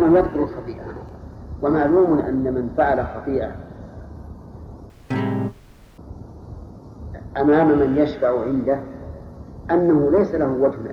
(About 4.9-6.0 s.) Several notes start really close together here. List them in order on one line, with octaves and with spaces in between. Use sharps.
C3 A2 G3 G#3